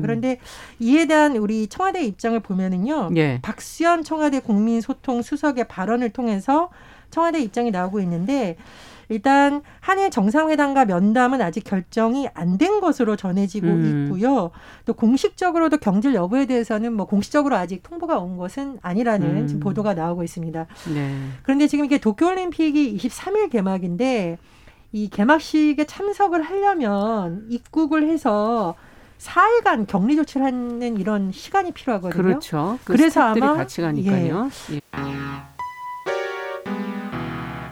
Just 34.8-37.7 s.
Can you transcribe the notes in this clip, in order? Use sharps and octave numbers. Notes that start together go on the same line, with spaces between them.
D#2 C#3
B5
F#4 G4 A#4 C#5 D5
G3 G#3 B3
C#2 B2 E3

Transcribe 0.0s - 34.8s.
음. 그런데 이에 대한 우리 청와대 입장을 보면은요. 예. 박수현 청와대 국민소통 수석의 발언을 통해서 청와대 입장이 나오고 있는데 일단 한일 정상회담과 면담은 아직 결정이 안 된 것으로 전해지고 음. 있고요. 또 공식적으로도 경질 여부에 대해서는 뭐 공식적으로 아직 통보가 온 것은 아니라는 음. 지금 보도가 나오고 있습니다. 네. 그런데 지금 이게 도쿄올림픽이 23일 개막인데 이 개막식에 참석을 하려면 입국을 해서 4일간 격리 조치를 하는 이런 시간이 필요하거든요. 그렇죠. 그 그래서 아마 같이 가니까요. 예.